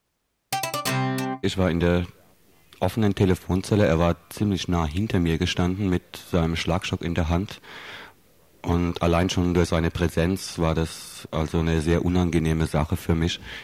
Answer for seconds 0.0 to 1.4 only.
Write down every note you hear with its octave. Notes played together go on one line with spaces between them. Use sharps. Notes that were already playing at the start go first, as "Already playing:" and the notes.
G4
E4
D4
C3 G3 C4 E4
D4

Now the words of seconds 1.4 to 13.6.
Ich war in der offenen Telefonzelle. Er war ziemlich nah hinter mir gestanden mit seinem Schlagstock in der Hand. Und allein schon durch seine Präsenz war das also eine sehr unangenehme Sache für mich.